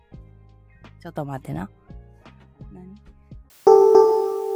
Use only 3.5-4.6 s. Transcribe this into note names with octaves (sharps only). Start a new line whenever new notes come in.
G4 A4
G4 A4